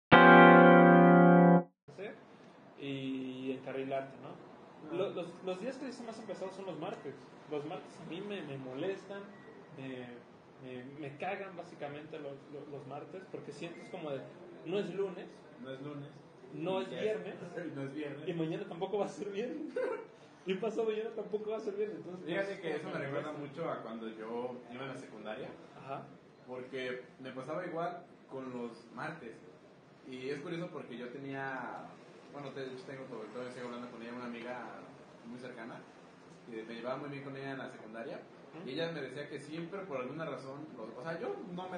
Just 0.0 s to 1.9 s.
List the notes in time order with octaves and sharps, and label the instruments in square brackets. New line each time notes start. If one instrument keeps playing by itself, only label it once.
[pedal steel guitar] F3 B3 C#4 G4 C5